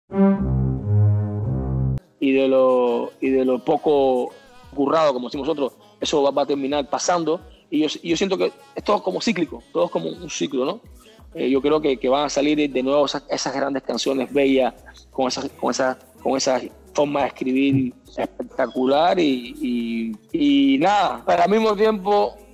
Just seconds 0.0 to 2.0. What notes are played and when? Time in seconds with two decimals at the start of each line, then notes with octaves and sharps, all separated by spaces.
0.12 G3
0.41 C2
0.82 G#2
1.43 C2